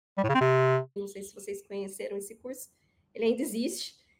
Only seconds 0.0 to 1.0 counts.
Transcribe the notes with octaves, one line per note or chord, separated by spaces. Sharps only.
G3
A2
C#3
C4
C3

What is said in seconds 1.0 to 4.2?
Não sei se vocês conheceram esse curso. Ele ainda existe,